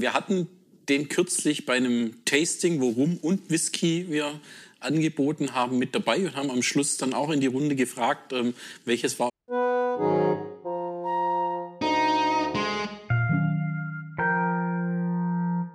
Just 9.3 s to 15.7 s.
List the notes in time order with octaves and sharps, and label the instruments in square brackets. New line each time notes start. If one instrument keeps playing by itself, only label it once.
[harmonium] B3 B4
G#2 D#3 F#3 C#4 D#4 G#4
[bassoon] F3 [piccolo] A#5
[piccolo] A#5
[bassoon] D2 [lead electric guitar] D#4 [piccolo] A#5
[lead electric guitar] G#3 [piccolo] C6
[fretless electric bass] A#2 [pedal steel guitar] F5
[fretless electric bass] D#3 F#3 C#4
[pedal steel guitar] F3 A#4 G5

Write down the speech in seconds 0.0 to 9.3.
wir hatten den kürzlich bei einem Tasting, wo Rum und Whisky wir angeboten haben, mit dabei und haben am Schluss dann auch in die Runde gefragt, ähm, welches war